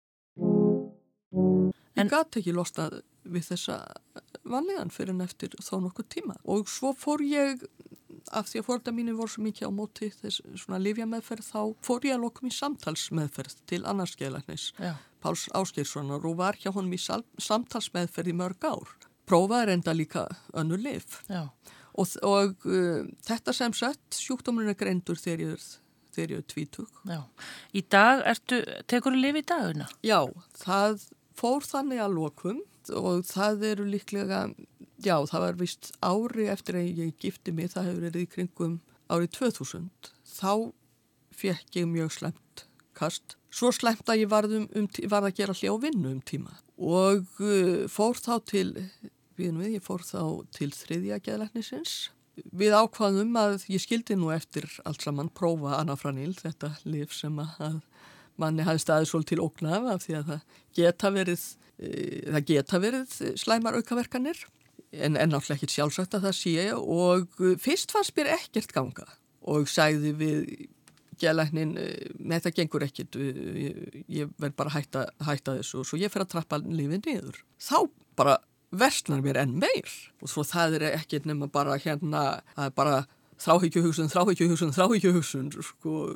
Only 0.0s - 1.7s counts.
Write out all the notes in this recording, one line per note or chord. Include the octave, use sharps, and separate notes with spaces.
C#3 F3 G#3 C4
F#2 D3 F#3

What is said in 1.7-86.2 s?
Ég gæti ekki losnað við þessa vanlegan fyrir en eftir þá nokkuð tíma og svo fór ég af því að fórölda mínu voru svo mikið á móti þess svona livjameðferð þá fór ég að lokum í samtalsmeðferð til annarskeilæknis Páls Áskeirssonar og var hjá honum í samtalsmeðferð í mörg ár. Prófaði reynda líka önnu liv og, og uh, þetta sem sett sjúkdómurinn er greindur þegar ég er, þegar ég er tvítug. Já. Í dag ertu, tekur þú liv í daguna? Já, það fór þannig að lokum og það eru líklega, já það var vist ári eftir að ég gifti mig, það hefur verið í kringum árið 2000, þá fekk ég mjög slemt kast. Svo slemt að ég varð, um, varð að gera hljá vinnu um tíma og uh, fór þá til, við, ég fór þá til þriðja geðlæknisins. Við ákvaðum að ég skildi nú eftir allt saman prófa anafranil, þetta liv sem að manni hafði staðið svolítið til ógnaf af því að það geta verið það geta verið slæmar aukaverkanir. En ennáttúrulega ekki sjálfsagt að það sé og fyrst fannst mér ekkert ganga. Og sagði við gelæknin, með þetta gengur ekkert ég, ég verð bara að hætta, hætta þessu og svo ég fer að trappa lífið niður. Þá bara versnar mér enn meir. Og svo það er ekkert nema bara hérna, það er bara þráhyggjuhugsun, þráhyggjuhugsun, þráhyggjuhugsun sko,